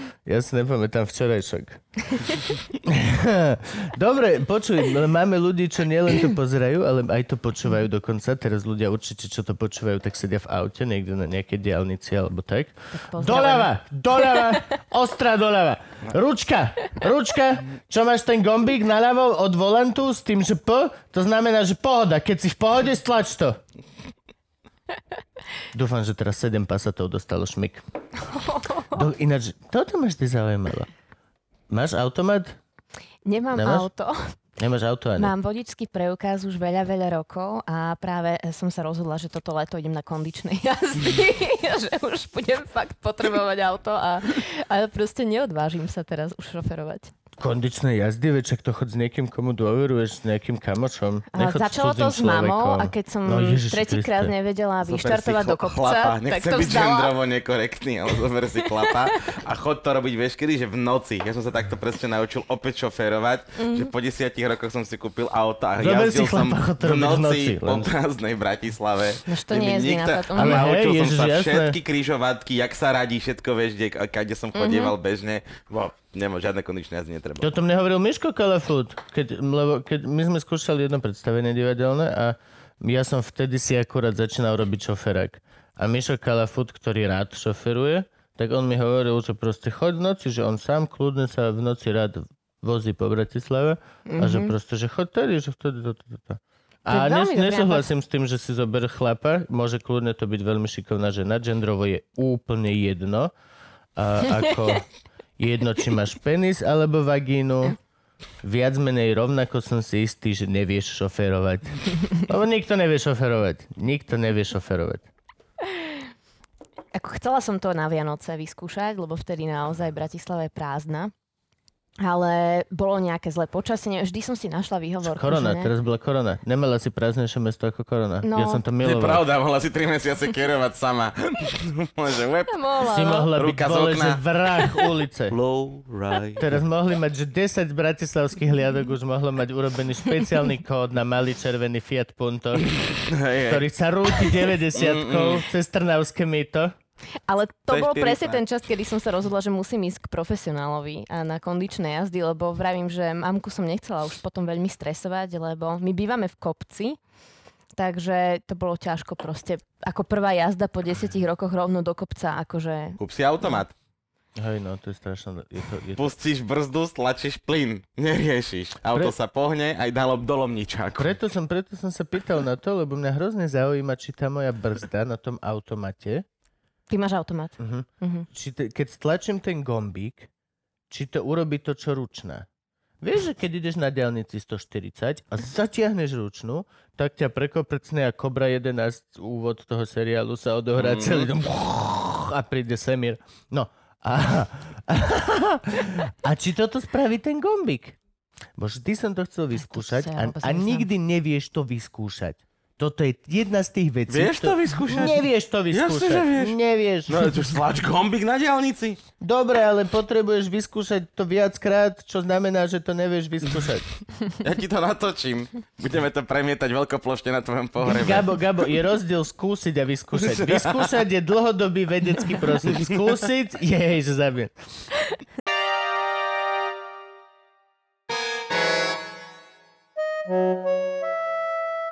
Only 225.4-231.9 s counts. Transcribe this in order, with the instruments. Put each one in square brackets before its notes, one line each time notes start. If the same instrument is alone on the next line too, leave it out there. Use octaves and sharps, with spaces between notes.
[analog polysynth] G4 D5 D#5 F5 A#5
[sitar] A#3 B3 [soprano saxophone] A#4 [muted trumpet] G#5
[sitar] G#2 E3 F#3 [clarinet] B4 [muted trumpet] C#5 [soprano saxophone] A#5
[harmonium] D#5
F#3
C#5
E5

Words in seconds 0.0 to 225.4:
ja si nepamätám včerajšok. Dobre, počuj, máme ľudí, čo nielen to pozerajú, ale aj to počúvajú dokonca. Teraz ľudia určite, čo to počúvajú, tak sedia v aute, niekde na nejakej diálnici alebo tak. pozdravujeme. Doľava, doľava, ostrá doľava. Ručka, ručka, čo máš ten gombík naľavo od volantu s tým, že P, to znamená, že pohoda. Keď si v pohode, stlač to. Dúfam, že teraz 7 pasatov dostalo šmik. Do, ináč, toto máš ty zaujímavé. Máš automat? Nemám Nemáš? auto. Nemáš auto ani. Mám vodičský preukaz už veľa, veľa rokov a práve som sa rozhodla, že toto leto idem na kondičnej jazdy, že už budem fakt potrebovať auto a, a proste neodvážim sa teraz už šoferovať. Kondičné jazdy, veď čak to chod s niekým, komu dôveruješ, s nejakým kamošom. A Nechod začalo to s mamou človekom. a keď som No, tretíkrát nevedela vyštartovať do kopca, Chlapa, tak nechcem to byť gendrovo nekorektný, ale zober si chlapa a chod to robiť vieš kedy, že v noci. Ja som sa takto presne naučil opäť šoférovať, že po desiatich rokoch som si kúpil auto a Zober jazdil si som chlapa, chod to v robiť v noci, noci, po prázdnej Bratislave. No, to nie je nikto- Ale hej, naučil som sa jasné. všetky križovatky, jak sa radí, všetko vieš, kde, kde som chodieval bežne. Bo, nemá žiadne kondičné jazdy netreba. Toto mne hovoril Miško Kalafut, keď, lebo keď my sme skúšali jedno predstavenie divadelné a ja som vtedy si akurát začínal robiť šoferák. A Mišo Kalafut, ktorý rád šoferuje, tak on mi hovoril, že proste choď v noci, že on sám kľudne sa v noci rád vozí po Bratislave a že proste, že choď tedy, že vtedy toto, toto. To je A nes, nesúhlasím s tým, že si zober chlapa, môže kľudne to byť veľmi šikovná žena, gendrovo je úplne jedno, a ako jedno, či máš penis alebo vagínu, viac menej rovnako som si istý, že nevieš šoferovať. Lebo nikto nevie šoferovať. Nikto nevie šoferovať. Ako chcela som to na Vianoce vyskúšať, lebo vtedy naozaj Bratislava je prázdna. Ale bolo nejaké zlé počasie, vždy som si našla výhovor. Korona, že ne. teraz bola korona. Nemala si prázdnejšie mesto ako korona. No. Ja som to Je miloval. pravda, mohla si 3 mesiace kerovať sama. Môže web. Mohla, Si mohla byť vole, že vrah ulice. Low right. Teraz mohli mať, že 10 bratislavských hliadok už mohlo mať urobený špeciálny kód na malý červený Fiat Punto, ktorý sa rúti 90 cez Trnavské mýto. Ale to bol 40. presne ten čas, kedy som sa rozhodla, že musím ísť k profesionálovi a na kondičné jazdy, lebo vravím, že mamku som nechcela už potom veľmi stresovať, lebo my bývame v kopci, takže to bolo ťažko proste. Ako prvá jazda po 10 rokoch rovno do kopca, akože... Kúp si automat. Hej, no, to je strašné. Je to, je to... Pustíš brzdu, stlačíš plyn. Neriešiš. Auto Pre- sa pohne aj dalo do lomničáku. Preto som, preto som sa pýtal na to, lebo mňa hrozne zaujíma, či tá moja brzda na tom automate, Ty máš automat. či te, keď stlačím ten gombík, či to urobí to, čo ručná. Vieš, že keď ideš na diálnici 140 a zatiahneš ručnú, tak ťa prekoprecne a Cobra 11 úvod toho seriálu sa odohrá mm. celý dom a príde Semir. No a, a či toto spraví ten gombík? Bo vždy som to chcel vyskúšať a, a nikdy nevieš to vyskúšať. Toto je jedna z tých vecí. Vieš to vyskúšať? Nevieš to vyskúšať. že vieš. Nevieš. No, čo stlač gombík na diálnici. Dobre, ale potrebuješ vyskúšať to viackrát, čo znamená, že to nevieš vyskúšať. Ja ti to natočím. Budeme to premietať veľkoplošne na tvojom pohrebe. Gabo, Gabo, je rozdiel skúsiť a vyskúšať. Vyskúšať je dlhodobý vedecký proces. Skúsiť, jej, že zabijem.